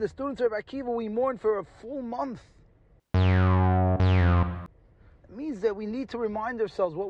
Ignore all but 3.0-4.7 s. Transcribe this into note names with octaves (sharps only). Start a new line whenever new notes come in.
F#2
F#2
F2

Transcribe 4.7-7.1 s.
It means that we need to remind ourselves what